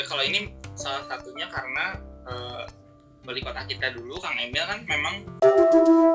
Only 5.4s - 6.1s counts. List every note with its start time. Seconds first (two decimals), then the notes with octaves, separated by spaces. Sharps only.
5.42 G4 E5
5.57 F4
5.72 E4
5.87 E4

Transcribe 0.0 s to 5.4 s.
kalau ini salah satunya karena eh, wali kota kita dulu Kang Emil kan memang